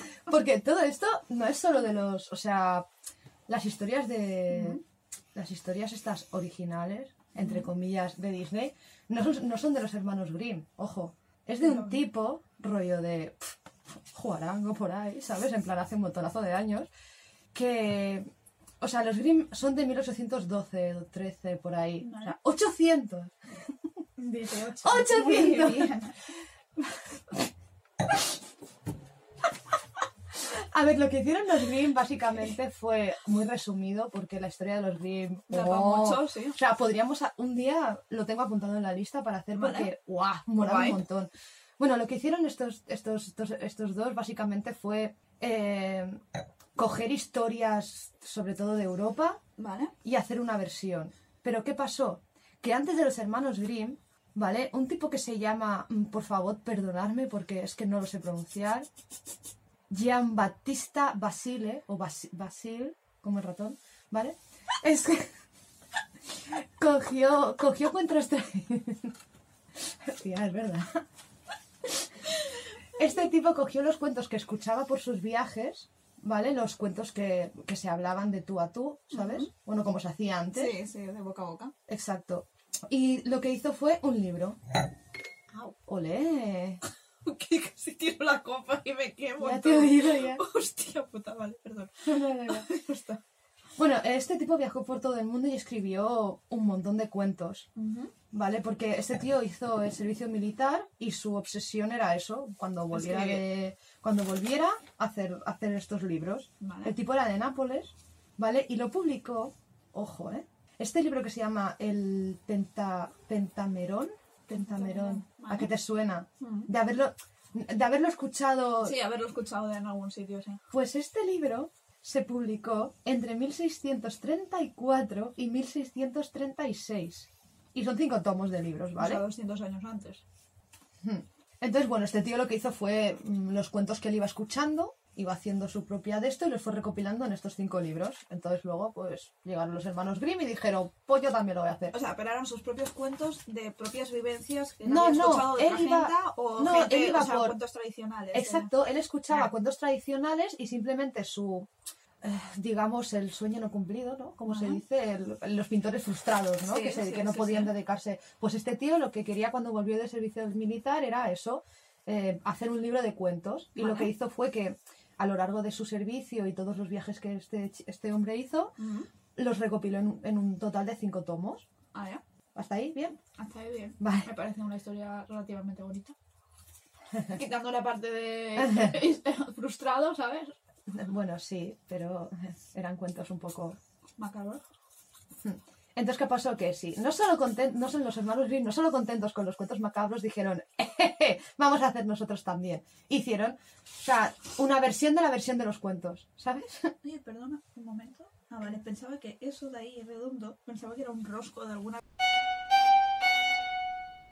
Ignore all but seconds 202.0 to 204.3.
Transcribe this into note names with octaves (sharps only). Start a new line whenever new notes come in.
F#5
G5
F#5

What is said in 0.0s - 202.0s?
Porque todo esto no es solo de los. O sea, las historias de. Las historias estas originales, entre comillas, de Disney, no son, no son de los hermanos Grimm, ojo. Es de un tipo, rollo de. pff, Juarango por ahí, ¿sabes? En plan, hace un montonazo de años. Que. O sea, los Grimm son de 1812 o 13 por ahí. O sea, 800. 18. 800. Muy bien. A ver, lo que hicieron los Grimm básicamente fue muy resumido porque la historia de los Grimm Da pa' oh, mucho, sí. O sea, podríamos un día lo tengo apuntado en la lista para hacer Vale. porque guau, mola Guay. un montón. Bueno, lo que hicieron estos estos estos, estos dos básicamente fue eh, coger historias sobre todo de Europa Vale. y hacer una versión. Pero ¿qué pasó? Que antes de los hermanos Grimm, ¿vale? Un tipo que se llama, mm, por favor, perdonadme porque es que no lo sé pronunciar, Gian Battista Basile, o Basi- Basil, como el ratón, ¿vale? Es que cogió, cogió cuentos tra- Hostia, es verdad. Este tipo cogió los cuentos que escuchaba por sus viajes, ¿vale? Los cuentos que, que se hablaban de tú a tú, ¿sabes? Bueno, como se hacía antes. Sí, sí, de boca a boca. Exacto. Y lo que hizo fue un libro. Au. ¡Olé! Que casi tiro la copa y me quemo. Ya te he oído ya. Hostia puta, vale, perdón. Ya está. Bueno, este tipo viajó por todo el mundo y escribió un montón de cuentos, ¿vale? Porque este tío hizo el servicio militar y su obsesión era eso, cuando volviera de, cuando volviera hacer hacer estos libros. Vale. El tipo era de Nápoles, ¿vale? Y lo publicó, ojo, ¿eh? Este libro que se llama el Penta, Pentamerón, Pentamerón, ¿a qué te suena? De haberlo de haberlo escuchado Sí, haberlo escuchado en algún sitio, sí. pues este libro se publicó entre 1634 y 1636. Y son cinco tomos de libros, O ¿vale? sea, 200 años antes. Entonces, bueno, este tío lo que hizo fue mm, los cuentos que él iba escuchando, iba haciendo su propia de esto y los fue recopilando en estos cinco libros. Entonces luego, pues, llegaron los hermanos Grimm y dijeron, pues yo también lo voy a hacer. O sea, pero eran sus propios cuentos de propias vivencias que No, no, escuchado de él otra iba- gente o no, gente, él iba o sea, por- cuentos tradicionales. ¿eh? Exacto, él escuchaba Ah. cuentos tradicionales y simplemente su, eh, digamos, el sueño no cumplido, ¿no? Como se Ajá. dice, el- los pintores frustrados, ¿no? Sí, que, se- sí, que no sí, podían dedicarse. Pues este tío lo que quería cuando volvió de servicio militar era eso, eh, hacer un libro de cuentos. Y lo que hizo fue que a lo largo de su servicio y todos los viajes que este, este hombre hizo, los recopiló en, un- en un total de cinco tomos. Ah, ya. ¿Hasta ahí? ¿Bien? Hasta ahí bien. Vale. Me parece una historia relativamente bonita. Quitando la parte de frustrado, ¿sabes? Bueno, sí, pero eran cuentos un poco Macabro. Entonces, ¿qué pasó? Que sí, no solo conten- no son los hermanos Grimm, no solo contentos con los cuentos macabros, dijeron, "Ejeje, vamos a hacer nosotros también. Hicieron, o sea, una versión de la versión de los cuentos, ¿sabes? Oye, perdona, un momento. Ah, vale, pensaba que eso de ahí redondo, pensaba que era un rosco de alguna